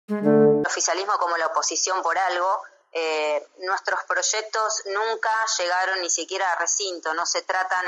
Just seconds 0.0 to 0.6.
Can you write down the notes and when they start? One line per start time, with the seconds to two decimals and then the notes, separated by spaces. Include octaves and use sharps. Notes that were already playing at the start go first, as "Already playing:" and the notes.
0.09 G#3
0.24 D3 A3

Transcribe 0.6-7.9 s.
oficialismo como la oposición por algo, eh, nuestros proyectos nunca llegaron ni siquiera a recinto, no se tratan